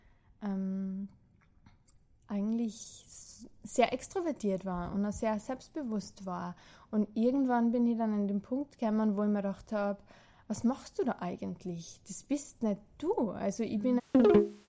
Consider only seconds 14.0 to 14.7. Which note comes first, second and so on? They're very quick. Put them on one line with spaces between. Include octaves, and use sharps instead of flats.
C4 A#3 G#4 F4 G#3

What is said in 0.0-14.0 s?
ähm, eigentlich sehr extrovertiert war und auch sehr selbstbewusst war. Und irgendwann bin ich dann an den Punkt gekommen, wo ich mir gedacht habe, was machst du da eigentlich? Das bist nicht du. Also ich bin mhm.